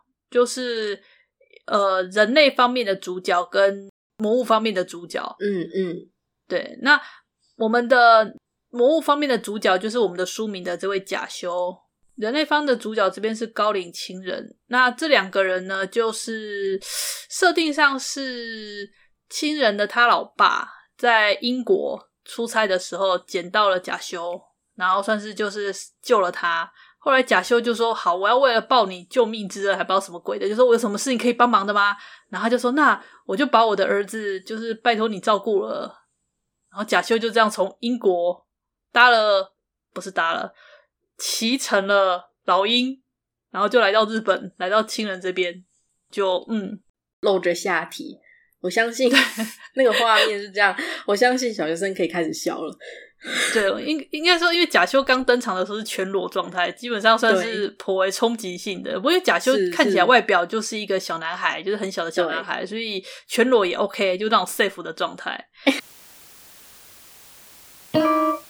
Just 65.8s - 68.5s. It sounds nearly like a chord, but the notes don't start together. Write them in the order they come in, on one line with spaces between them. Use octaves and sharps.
D#4 E4 D5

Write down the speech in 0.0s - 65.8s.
就是呃人类方面的主角跟魔物方面的主角。嗯嗯，对。那我们的魔物方面的主角就是我们的书名的这位贾修。人类方的主角这边是高岭清人，那这两个人呢，就是设定上是亲人的他老爸在英国出差的时候捡到了贾修，然后算是就是救了他。后来贾修就说：“好，我要为了报你救命之恩，还不知道什么鬼的，就说我有什么事情可以帮忙的吗？”然后他就说：“那我就把我的儿子就是拜托你照顾了。”然后贾修就这样从英国搭了，不是搭了。骑成了老鹰，然后就来到日本，来到亲人这边，就嗯，露着下体。我相信那个画面是这样，我相信小学生可以开始笑了。对，应应该说，因为贾修刚登场的时候是全裸状态，基本上算是颇为冲击性的。不过贾修看起来外表就是一个小男孩，就是很小的小男孩，所以全裸也 OK，就那种 safe 的状态。